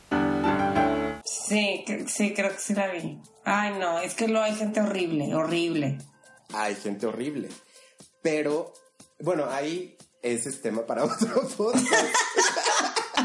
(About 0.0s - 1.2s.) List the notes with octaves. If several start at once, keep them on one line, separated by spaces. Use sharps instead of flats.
E2 D3 G3 B3 D4
A1 G2 D3 G3 A5
G5
D2 D3 A3 C#4 E4 G5